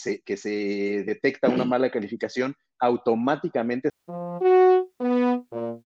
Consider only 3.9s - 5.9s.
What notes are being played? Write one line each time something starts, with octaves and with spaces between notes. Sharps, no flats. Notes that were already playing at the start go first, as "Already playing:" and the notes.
F3
F#4
B3
A#2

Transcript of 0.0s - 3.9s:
se, detecta una mala calificación, automáticamente